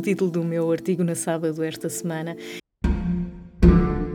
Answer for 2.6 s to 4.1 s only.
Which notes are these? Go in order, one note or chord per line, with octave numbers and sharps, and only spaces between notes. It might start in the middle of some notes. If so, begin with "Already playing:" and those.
F3
F3
D3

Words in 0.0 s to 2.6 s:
o título do meu artigo na sábado esta semana